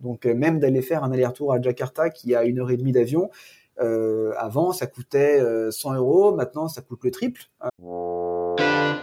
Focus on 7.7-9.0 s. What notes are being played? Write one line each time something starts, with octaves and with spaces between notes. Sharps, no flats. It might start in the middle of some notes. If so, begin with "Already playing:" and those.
F2
D3 D4 F4 G4 B4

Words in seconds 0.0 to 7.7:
Donc, même d'aller faire un aller-retour à Jakarta qui a une heure et demie d'avion, avant, ça coûtait 100 euros. Maintenant, ça coûte le triple.